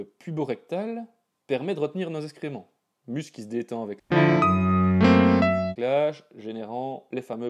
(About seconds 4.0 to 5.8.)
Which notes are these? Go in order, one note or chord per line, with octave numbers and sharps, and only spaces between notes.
D3 F3 E4
F#2 D#6
A3 A#3 C4
E5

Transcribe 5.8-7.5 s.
l'âge, générant les fameux